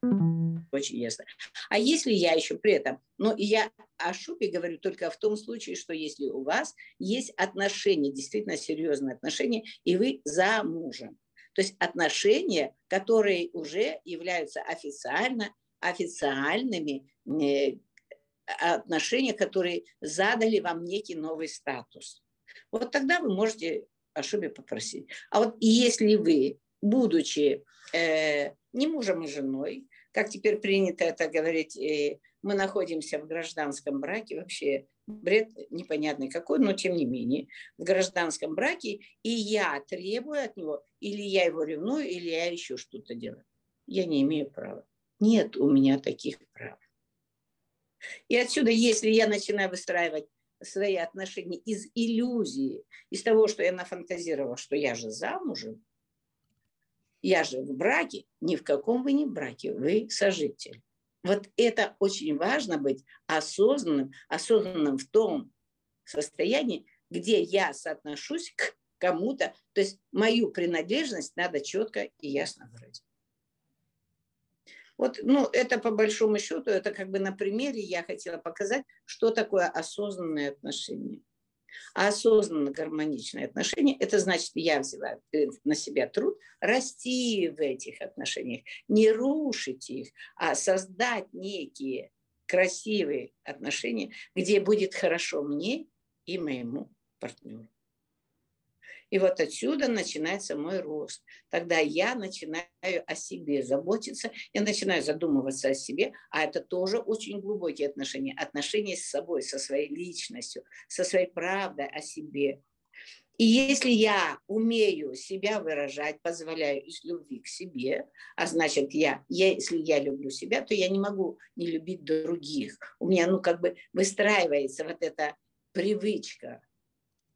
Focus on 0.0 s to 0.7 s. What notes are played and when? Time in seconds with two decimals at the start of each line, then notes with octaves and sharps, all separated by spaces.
0.03 B3
0.12 G3
0.20 E3